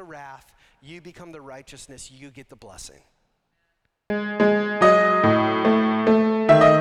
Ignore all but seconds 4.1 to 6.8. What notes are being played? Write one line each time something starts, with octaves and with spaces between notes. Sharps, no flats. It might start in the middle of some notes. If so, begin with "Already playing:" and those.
Already playing: G#3
G#3
F#3 D#5
A2
A3
A3
D#3 E5
D#5